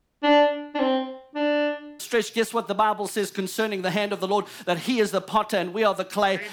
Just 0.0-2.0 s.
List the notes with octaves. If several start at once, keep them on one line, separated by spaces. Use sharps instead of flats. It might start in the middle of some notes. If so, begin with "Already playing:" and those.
D4
D4
C4
D4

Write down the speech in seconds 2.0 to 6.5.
stretched, guess what the Bible says concerning the hand of the Lord? That He is the potter and we are the clay.